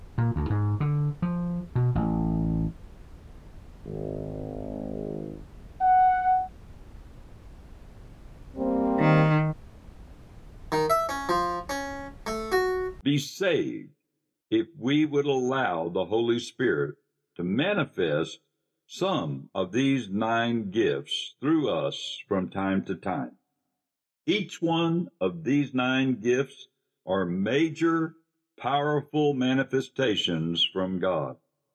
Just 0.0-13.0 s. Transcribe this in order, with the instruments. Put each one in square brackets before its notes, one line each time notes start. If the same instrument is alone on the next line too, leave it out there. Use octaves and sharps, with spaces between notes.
[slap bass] A#2
D2
G#2
D3
F3
B2
A1
[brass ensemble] G#1
F#5
[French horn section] G3 A#3 C4
[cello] D#3
[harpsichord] D#3
E5
C#4
F3
C#4
A3
F#4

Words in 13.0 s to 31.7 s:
be saved, if we would allow the Holy Spirit to manifest some of these nine gifts through us from time to time. Each one of these nine gifts are major, powerful manifestations from God.